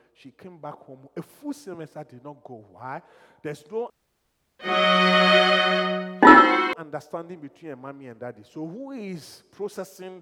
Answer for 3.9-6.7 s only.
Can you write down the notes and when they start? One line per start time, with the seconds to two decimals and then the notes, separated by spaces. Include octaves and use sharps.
4.65 F#3 D#5 F#5
6.23 D#4 F4 F#4 C5 E6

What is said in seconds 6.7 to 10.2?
understanding between a mommy and daddy. So, who is processing